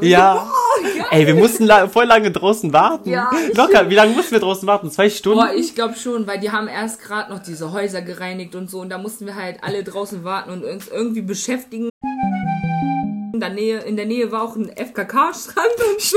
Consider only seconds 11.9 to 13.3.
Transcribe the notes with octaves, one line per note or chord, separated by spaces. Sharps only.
C4 G#5
G5
G3
F#5
E3 G5
E3
C#4
G#3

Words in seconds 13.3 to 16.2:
In der Nähe, in der Nähe war auch ein FKK-Strand und so.